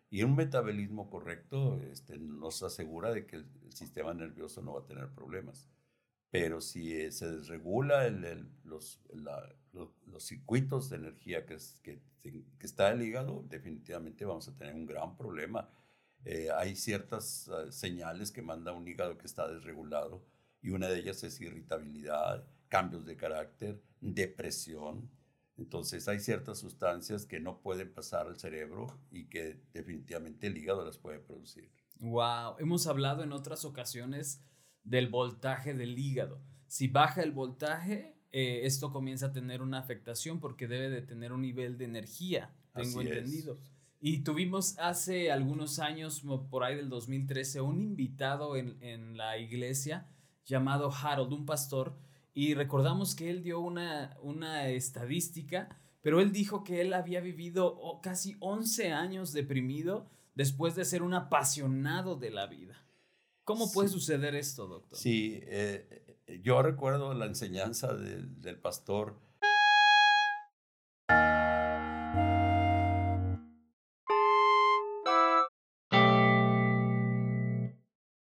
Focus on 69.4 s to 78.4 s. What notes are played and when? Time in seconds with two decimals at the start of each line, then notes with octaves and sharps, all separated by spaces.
69.44 G#5
71.09 D#2 D#5 G#5 F6 A6
72.13 F#2 D#4 F5
74.10 G#4 A5 C6
75.06 E4 C5 F#5 D6 E6
75.92 B1 A3 G4